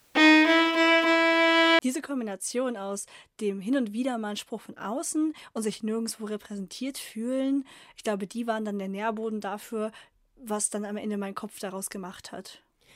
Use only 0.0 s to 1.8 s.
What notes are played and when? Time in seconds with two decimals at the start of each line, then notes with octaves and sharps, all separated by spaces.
0.16 D#4
0.46 E4
0.76 E4
1.06 E4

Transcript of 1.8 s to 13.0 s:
diese Kombination aus dem hin und wieder mal Spruch von außen und sich nirgendwo repräsentiert fühlen, ich glaube, die waren dann der Nährboden dafür, was dann am Ende mein Kopf daraus gemacht hat.